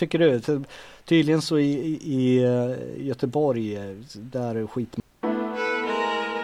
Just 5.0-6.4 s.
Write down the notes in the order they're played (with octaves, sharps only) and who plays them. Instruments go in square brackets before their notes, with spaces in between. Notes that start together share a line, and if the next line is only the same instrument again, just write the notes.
[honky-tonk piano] A3 B3 E4 [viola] D4
[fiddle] A4 [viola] B4
[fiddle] G#3 [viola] A#4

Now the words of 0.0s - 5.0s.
tycker du? Ty- Tydligen så i, i, eh, Göteborg, eh, där skiter